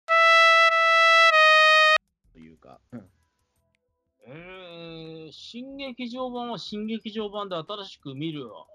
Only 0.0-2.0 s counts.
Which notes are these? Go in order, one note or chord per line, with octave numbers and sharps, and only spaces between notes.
E5
E5
D#5